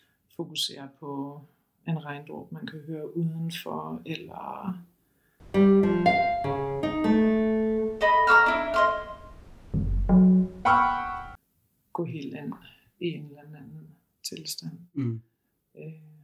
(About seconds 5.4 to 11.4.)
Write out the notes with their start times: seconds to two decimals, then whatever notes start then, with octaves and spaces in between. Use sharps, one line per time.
5.54 G3
5.83 F3
6.06 F5
6.44 C#3
6.83 D#4
7.04 A3
8.01 A4 D#5 B5
8.27 A#5 D6 E6 F6
8.46 D4 E4
8.74 D#5 C6 F6
9.74 F#1
10.09 F#3
10.65 F#5 G5 B5 C#6 E6 F6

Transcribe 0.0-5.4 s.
fokusere på en regndråb, man kan høre udenfor, eller